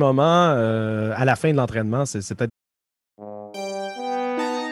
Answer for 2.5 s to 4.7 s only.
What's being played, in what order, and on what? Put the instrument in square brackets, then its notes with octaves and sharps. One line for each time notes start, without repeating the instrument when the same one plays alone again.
[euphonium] G#2
[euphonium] G3 [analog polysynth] G5
[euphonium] B3
[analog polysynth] D#4 A5 A#5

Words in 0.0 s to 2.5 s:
moments, euh, à la fin de l'entraînement, c'est peut-être